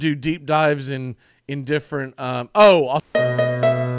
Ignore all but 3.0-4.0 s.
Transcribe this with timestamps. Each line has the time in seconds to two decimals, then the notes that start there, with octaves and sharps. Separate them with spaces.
3.15 B2 D#5
3.38 D#5
3.63 E5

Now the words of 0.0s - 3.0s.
do deep dives in in different. Um, oh, I'll